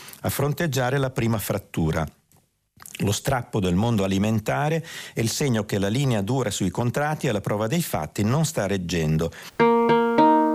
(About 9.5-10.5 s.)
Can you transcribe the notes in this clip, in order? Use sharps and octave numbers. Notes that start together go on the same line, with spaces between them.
A#3
A#3
D#4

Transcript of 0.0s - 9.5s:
a fronteggiare la prima frattura. Lo strappo del mondo alimentare è il segno che la linea dura sui contratti alla prova dei fatti non sta reggendo